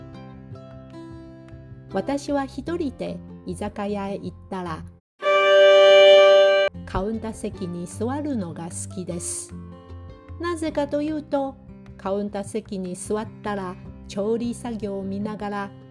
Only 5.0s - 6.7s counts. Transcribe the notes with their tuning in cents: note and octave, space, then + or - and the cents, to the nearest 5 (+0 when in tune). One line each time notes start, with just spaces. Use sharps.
G4 +0 D5 +0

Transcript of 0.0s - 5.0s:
私は一人で居酒屋へ行ったら